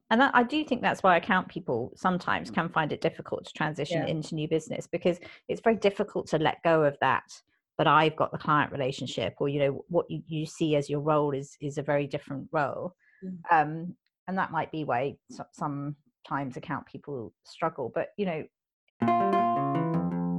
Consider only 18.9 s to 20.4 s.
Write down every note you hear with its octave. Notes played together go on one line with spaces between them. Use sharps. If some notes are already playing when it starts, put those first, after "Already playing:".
A#2
F4
G3
F4
A#2
C#3
E3
F2
F2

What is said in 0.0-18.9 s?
And that, I do think that's why account people sometimes can find it difficult to transition yeah. into new business because it's very difficult to let go of that but I've got the client relationship, or you know what you, you see as your role is is a very different role, mm. um, and that might be why some times account people struggle but you know